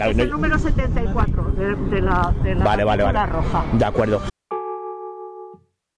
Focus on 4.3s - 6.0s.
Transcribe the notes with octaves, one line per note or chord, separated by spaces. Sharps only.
F#4 A4 G#5 D6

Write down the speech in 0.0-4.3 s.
Claro, Es no- el número 74 de, de la, de la Vale, vale, vale. roja. De acuerdo.